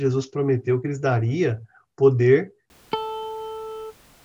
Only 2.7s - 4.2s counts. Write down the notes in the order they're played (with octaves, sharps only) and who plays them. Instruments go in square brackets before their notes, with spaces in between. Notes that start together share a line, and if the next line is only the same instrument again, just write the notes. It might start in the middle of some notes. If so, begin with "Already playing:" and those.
[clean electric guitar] A4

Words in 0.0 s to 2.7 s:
Jesus prometeu que eles daria poder